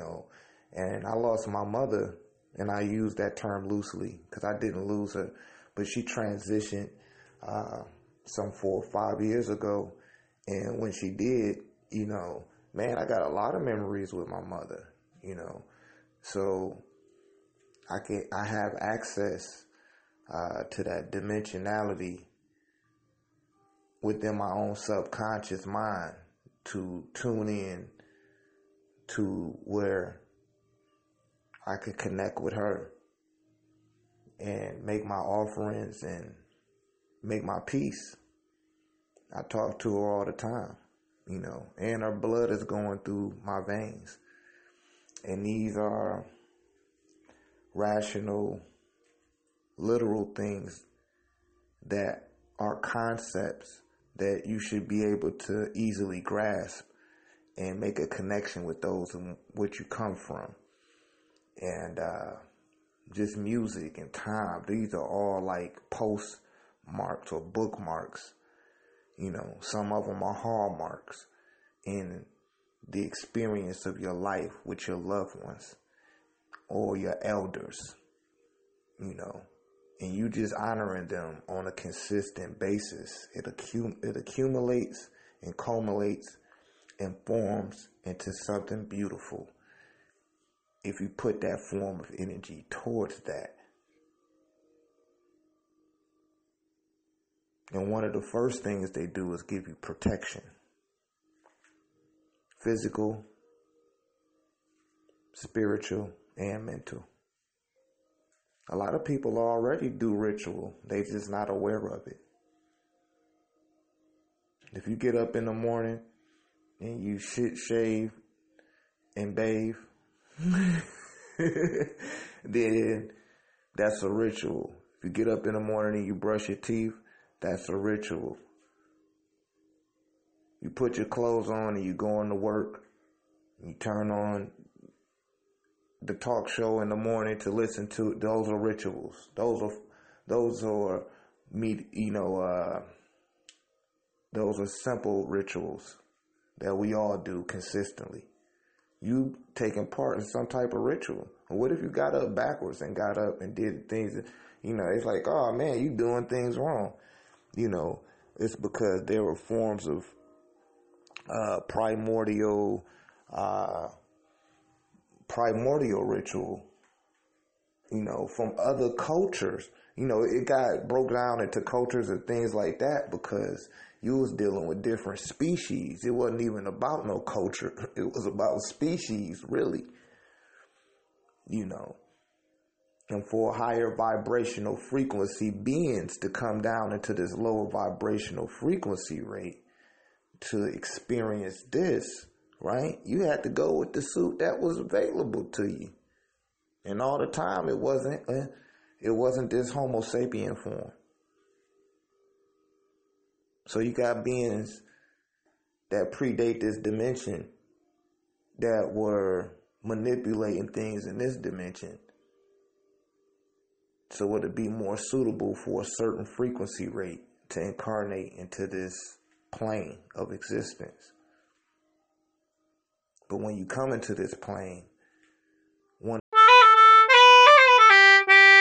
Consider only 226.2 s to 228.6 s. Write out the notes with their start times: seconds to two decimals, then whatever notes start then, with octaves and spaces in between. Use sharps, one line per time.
226.35 A4
226.48 B4
226.62 A4
226.75 A4
227.09 C5
227.13 B4
227.46 D5
227.57 C5
227.68 B4
227.79 A4
227.90 G4
228.29 G4